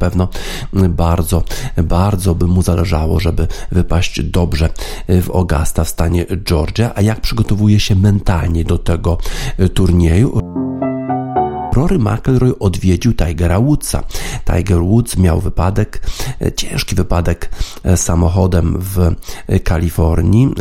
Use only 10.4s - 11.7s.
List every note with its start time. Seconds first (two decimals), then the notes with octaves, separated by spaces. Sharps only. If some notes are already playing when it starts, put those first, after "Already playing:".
Already playing: F2
10.56 C3
10.81 C3 E5
11.08 C3 F#5
11.36 D2 F#5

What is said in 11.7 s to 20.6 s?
Rory McIlroy odwiedził Tigera Woodsa. Tiger Woods miał wypadek, ciężki wypadek samochodem w Kalifornii,